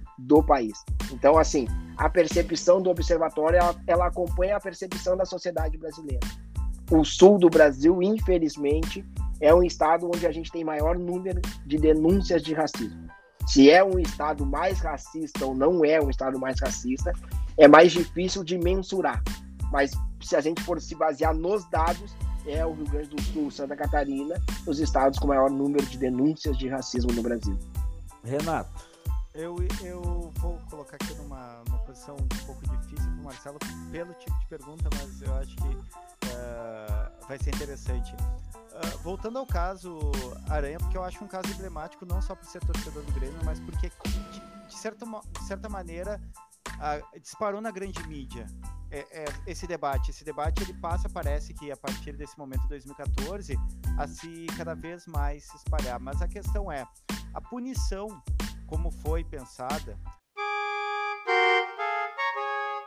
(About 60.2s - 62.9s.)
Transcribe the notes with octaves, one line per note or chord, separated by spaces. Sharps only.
G#4 D6
F#4 G4 A#4 C6 G6
G#4 A4 F5
C#5 A#5 C#6
G#4 C#5